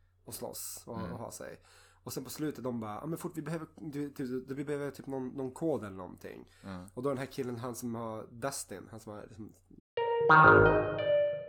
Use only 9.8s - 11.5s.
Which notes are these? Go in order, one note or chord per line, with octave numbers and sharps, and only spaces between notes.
A#4
D#3
G#1
D#5
D5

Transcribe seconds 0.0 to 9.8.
och slåss och, Mm. och har sig. Och sen på slutet de bara, ja men fort vi behöver, du, du, du, vi behöver typ någon, någon kod eller någonting. Ja. Och då den här killen, han som har Dustin, han som har liksom